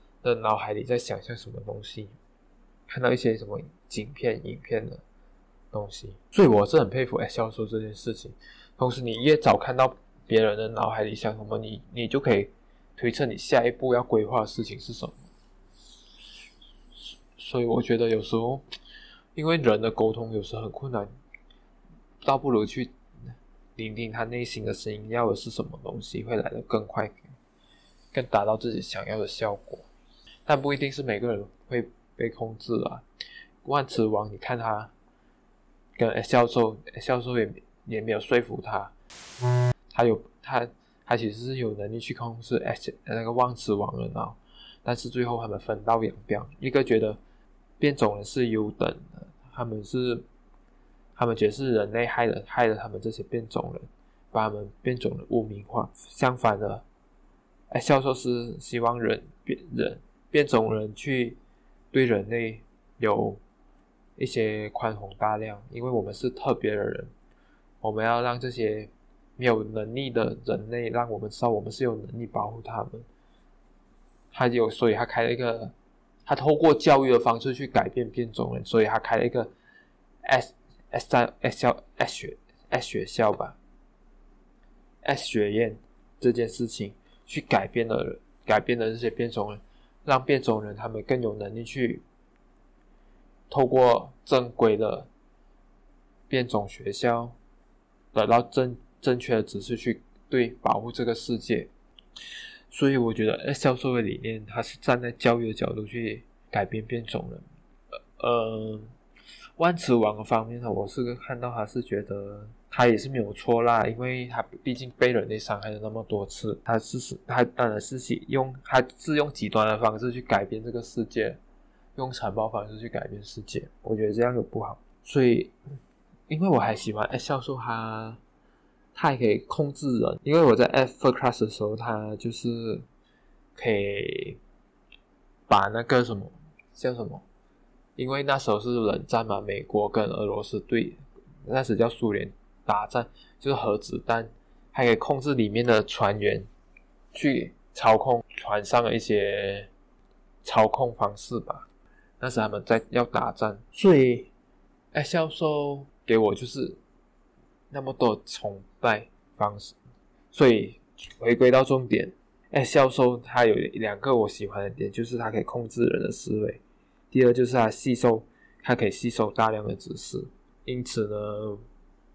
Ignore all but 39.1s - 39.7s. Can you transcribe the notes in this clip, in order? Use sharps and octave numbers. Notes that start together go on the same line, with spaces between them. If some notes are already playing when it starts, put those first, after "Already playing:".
B2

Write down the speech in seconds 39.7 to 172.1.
他有他。他其实是有能力去控制 X 那个万磁王的脑，但是最后他们分道扬镳。一个觉得变种人是优等的，他们是他们觉得是人类害了害了他们这些变种人，把他们变种人污名化。相反的，哎，教授是希望人变人变种人去对人类有一些宽宏大量，因为我们是特别的人，我们要让这些。没有能力的人类，让我们知道我们是有能力保护他们。他有，所以他开了一个他透过教育的方式去改变变种人，所以他开了一个 S S 三 S 校 S 学 S 学校吧，S 学院 这件事情去改变了改变了这些变种人，让变种人他们更有能力去透过正规的变种学校得到正正确的知识去对保护这个世界。所以我觉得 S 教授的理念，他是站在教育的角度去改变变种人。呃，万磁王方面呢，我是看到他是觉得他也是没有错啦，因为他毕竟被人类伤害了那么多次，他是是，他当然是用，他是用极端的方式去改变这个世界，用残暴方式去改变世界。我觉得这样有不好。所以，因为我还喜欢 S 教授他。他还可以控制人，因为我在 Alpha Class 的时候，他就是 可以把那个什么叫什么？因为那时候是冷战嘛，美国跟俄罗斯对，那时叫苏联打战，就是核子弹，还可以控制里面的船员去操控船上的一些操控方式吧。那时他们在要打仗，所以哎，销售给我就是。那么多崇拜方式，所以回归到重点，哎，销售他有两个我喜欢的点，就是他可以控制人的思维，第二就是他吸收，他可以吸收大量的知识，因此呢，